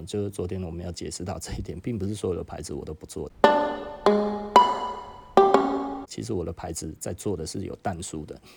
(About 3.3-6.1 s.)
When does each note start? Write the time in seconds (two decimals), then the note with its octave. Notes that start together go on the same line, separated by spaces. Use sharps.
3.44 D4
4.06 G#3
4.56 B5
5.37 G4
5.54 C#4